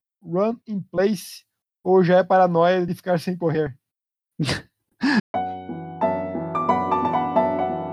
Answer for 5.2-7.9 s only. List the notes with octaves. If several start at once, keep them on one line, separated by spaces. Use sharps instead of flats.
F#2 F#5
E3
F#2 E5 A5
E3
D6
F#2 F#5 B5
A5 D6
E3 A5
F#5 B5
F#2 E5 A5
F#5
E3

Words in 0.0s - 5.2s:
run in place ou já é paranoia de ficar sem correr?